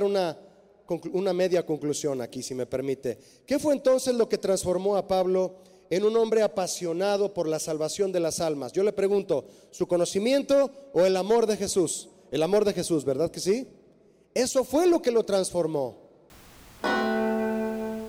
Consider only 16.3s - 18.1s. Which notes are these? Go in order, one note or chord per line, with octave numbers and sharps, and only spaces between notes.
A3 C4 F#4 B4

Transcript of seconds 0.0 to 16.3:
una, una media conclusión aquí, si me permite. ¿Qué fue entonces lo que transformó a Pablo en un hombre apasionado por la salvación de las almas? Yo le pregunto, ¿su conocimiento o el amor de Jesús? El amor de Jesús, ¿verdad que sí? Eso fue lo que lo transformó.